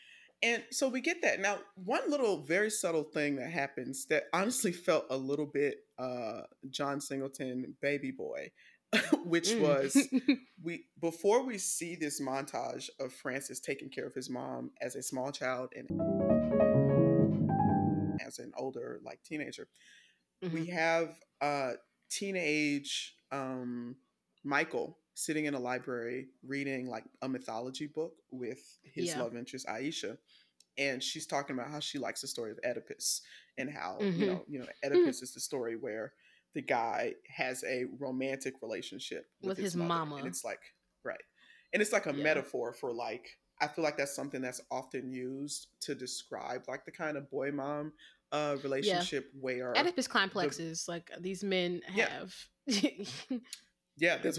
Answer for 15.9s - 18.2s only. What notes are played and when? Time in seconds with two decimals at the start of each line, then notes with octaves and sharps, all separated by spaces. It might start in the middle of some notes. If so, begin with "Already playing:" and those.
Already playing: G2 E3 C#4
15.99 E5
16.07 G3
16.20 C#5
16.29 D#2 D#5
16.51 G#3 C#5
16.60 D#5
16.74 C#3
16.89 C#5
16.97 E3
17.19 G#1
17.41 G#1
17.49 G5
17.59 G#5
17.65 G2 G5
17.87 D#3